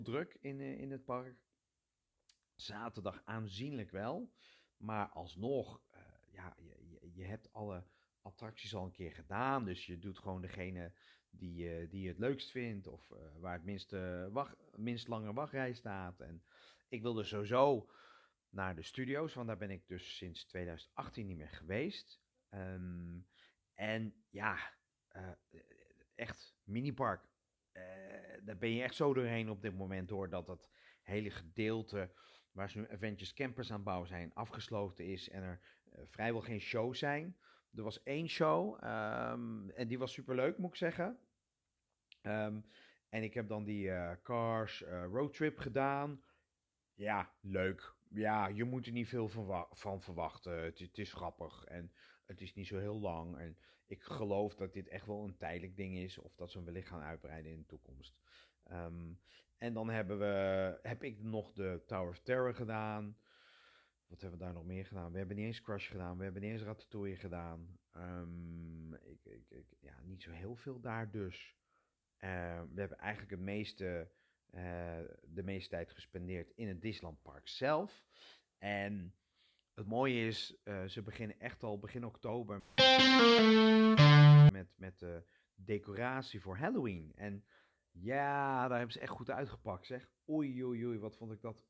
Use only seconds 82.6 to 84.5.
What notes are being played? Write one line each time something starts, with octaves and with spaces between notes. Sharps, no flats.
C4
C4
A#3
A3
D3